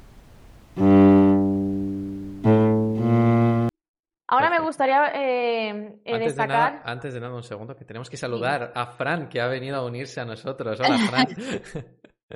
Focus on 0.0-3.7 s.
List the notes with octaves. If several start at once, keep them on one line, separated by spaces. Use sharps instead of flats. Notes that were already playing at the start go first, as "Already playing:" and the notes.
G2
A2
A#2